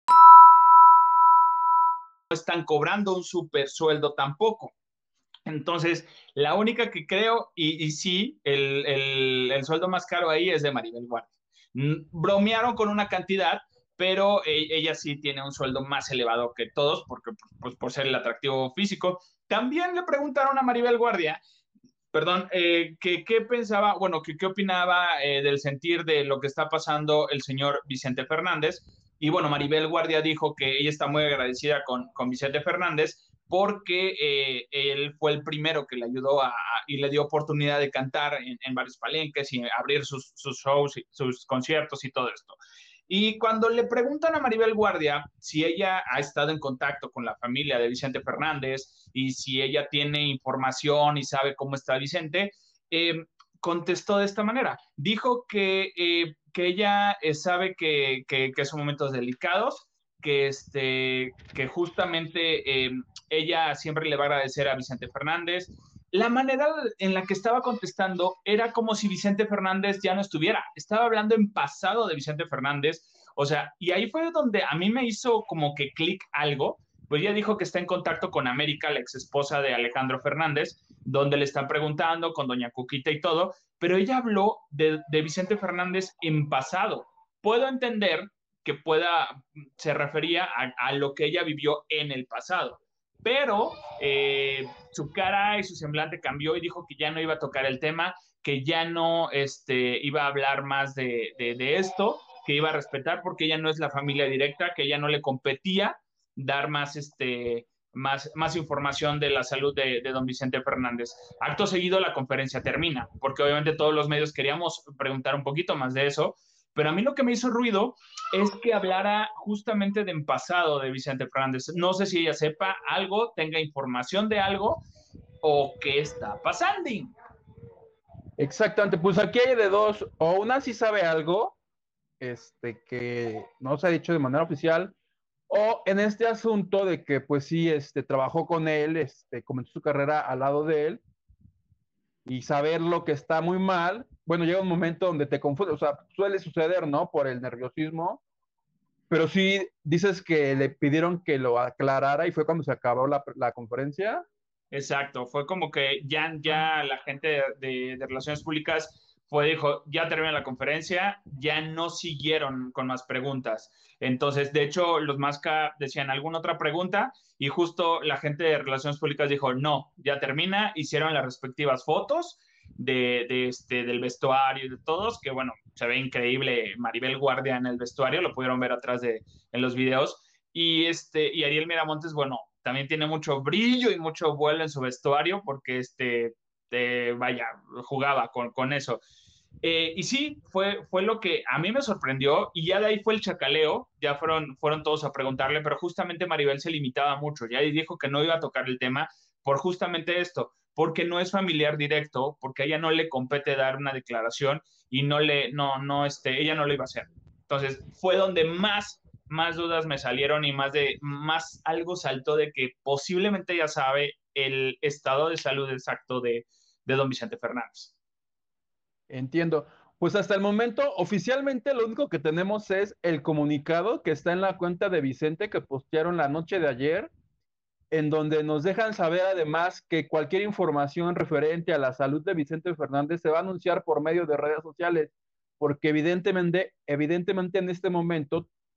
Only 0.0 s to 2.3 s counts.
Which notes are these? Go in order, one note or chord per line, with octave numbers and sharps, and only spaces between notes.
B5 E6